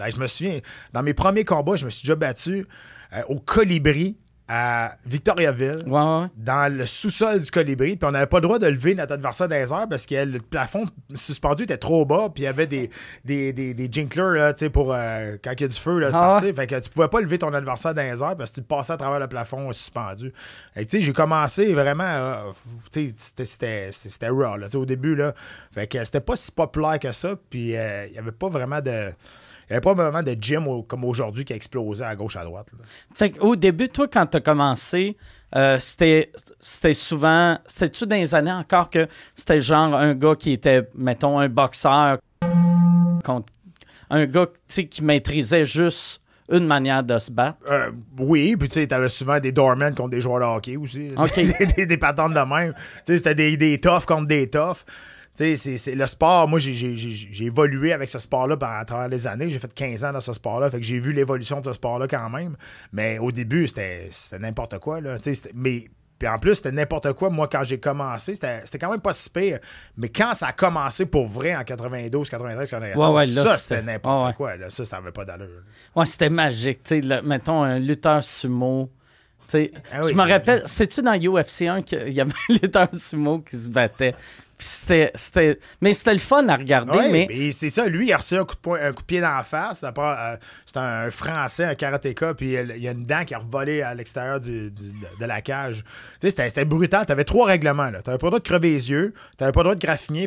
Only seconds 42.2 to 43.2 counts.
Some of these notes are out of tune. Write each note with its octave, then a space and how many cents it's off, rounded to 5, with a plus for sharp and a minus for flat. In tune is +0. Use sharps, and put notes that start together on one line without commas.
F3 -10